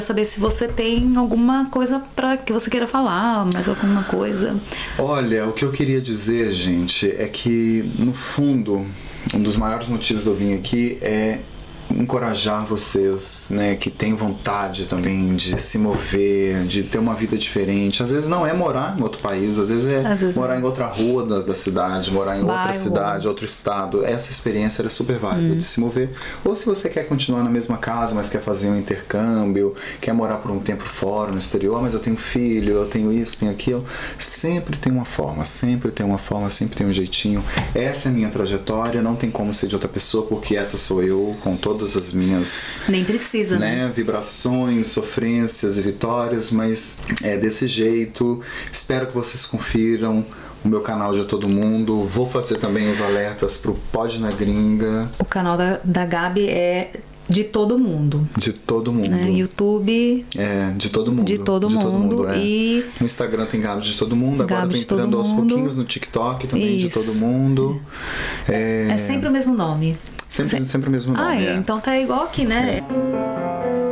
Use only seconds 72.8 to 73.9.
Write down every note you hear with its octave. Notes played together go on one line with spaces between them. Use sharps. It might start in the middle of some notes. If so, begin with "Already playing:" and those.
Already playing: C#3
C4
A3
F3
B3